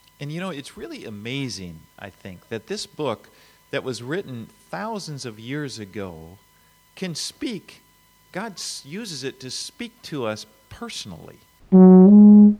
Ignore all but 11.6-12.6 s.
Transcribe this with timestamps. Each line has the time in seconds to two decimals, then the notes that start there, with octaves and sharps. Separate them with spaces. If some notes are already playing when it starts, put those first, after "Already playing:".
11.73 F#3
12.08 G#3